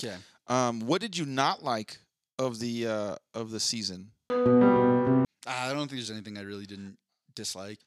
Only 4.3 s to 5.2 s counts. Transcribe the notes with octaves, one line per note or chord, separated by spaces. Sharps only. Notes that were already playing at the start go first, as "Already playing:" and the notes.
Already playing: B3
B2
G3
B2
C3